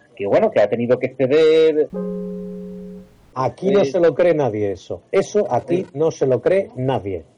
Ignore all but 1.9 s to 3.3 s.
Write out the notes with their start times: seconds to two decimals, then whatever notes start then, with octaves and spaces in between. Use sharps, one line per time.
1.93 F#3 G#4 C5